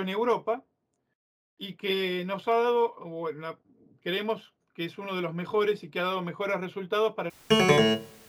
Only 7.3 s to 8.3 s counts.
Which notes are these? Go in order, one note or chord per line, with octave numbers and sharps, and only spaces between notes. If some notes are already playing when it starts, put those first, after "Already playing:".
A3
F#3
D3
A2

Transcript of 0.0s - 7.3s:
en Europa y que nos ha dado, bueno, creemos que es uno de los mejores y que ha dado mejores resultados para